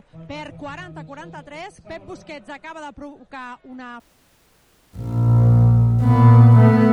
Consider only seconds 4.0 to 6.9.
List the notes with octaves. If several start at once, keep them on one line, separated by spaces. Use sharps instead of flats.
A#1
A#2 B3
A3 B3